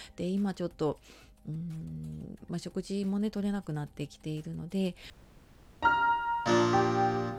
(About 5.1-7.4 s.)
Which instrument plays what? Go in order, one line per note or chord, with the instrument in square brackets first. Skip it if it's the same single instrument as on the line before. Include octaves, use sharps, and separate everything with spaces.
[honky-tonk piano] A#5 F6
[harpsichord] A#2 F3 D4
[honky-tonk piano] G4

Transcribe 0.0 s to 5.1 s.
で今ちょっとうんまあ、食事もね取れなくなってきているので